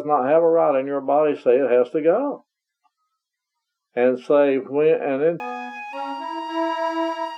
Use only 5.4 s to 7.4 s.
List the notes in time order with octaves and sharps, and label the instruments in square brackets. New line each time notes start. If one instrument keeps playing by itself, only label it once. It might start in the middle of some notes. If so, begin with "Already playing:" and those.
Already playing: [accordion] B3 [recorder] G#5
[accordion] C#4 [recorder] A#5
[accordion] E4
E4